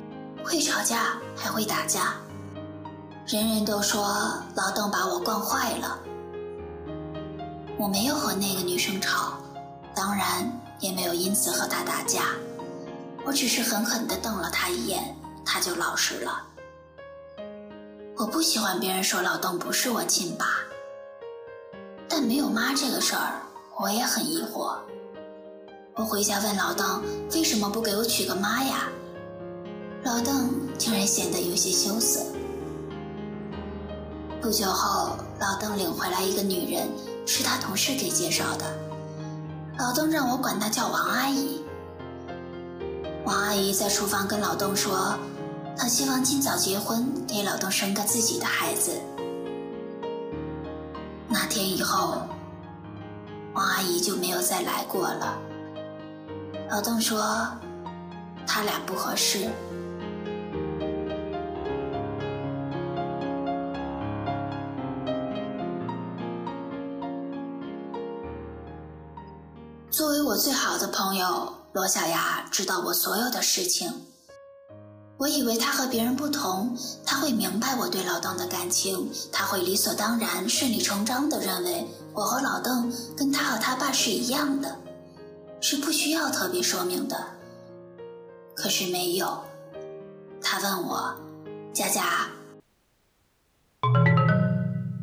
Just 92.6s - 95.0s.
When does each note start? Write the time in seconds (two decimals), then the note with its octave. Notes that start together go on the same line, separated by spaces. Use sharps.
93.83 B2
93.95 E3
94.06 G#2
94.17 D#3
94.29 F#3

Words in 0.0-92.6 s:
会吵架，还会打架。人人都说老邓把我惯坏了，我没有和那个女生吵，当然也没有因此和她打架，我只是狠狠地瞪了她一眼。他就老实了。我不喜欢别人说老邓不是我亲爸，但没有妈这个事儿，我也很疑惑。我回家问老邓为什么不给我娶个妈呀？老邓竟然显得有些羞涩。不久后，老邓领回来一个女人，是他同事给介绍的。老邓让我管她叫王阿姨。王阿姨在厨房跟老邓说。她希望尽早结婚，给老邓生个自己的孩子。那天以后，王阿姨就没有再来过了。老邓说，他俩不合适。作为我最好的朋友，罗小雅知道我所有的事情。我以为他和别人不同，他会明白我对老邓的感情，他会理所当然、顺理成章地认为我和老邓跟他和他爸是一样的，是不需要特别说明的。可是没有，他问我：“佳佳，